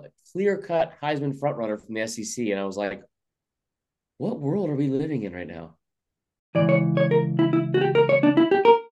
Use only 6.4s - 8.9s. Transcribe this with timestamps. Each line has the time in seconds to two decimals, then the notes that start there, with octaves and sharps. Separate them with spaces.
6.55 C#3 E3 D5
6.59 C#2
6.69 C#5
6.97 C#5
7.11 A#4
7.39 E4
7.53 E4
7.74 F#4
7.81 G4
7.95 A#4
8.09 C#5
8.23 D4
8.37 E4
8.51 G4
8.65 A#4